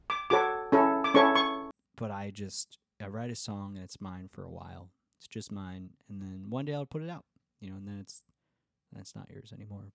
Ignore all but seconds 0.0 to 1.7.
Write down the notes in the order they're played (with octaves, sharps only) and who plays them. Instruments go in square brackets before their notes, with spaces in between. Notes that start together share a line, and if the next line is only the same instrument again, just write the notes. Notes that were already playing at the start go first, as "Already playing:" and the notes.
[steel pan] D6
F#4 A4 C#5 D6
C#4 E4 A4 C#5
D6
C#4 E4 A4 C#5 C#6
C#6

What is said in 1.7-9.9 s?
but I just I write a song and it's mine for a while. It's just mine, and then one day I'll put it out, you know, and then it's that's not yours anymore.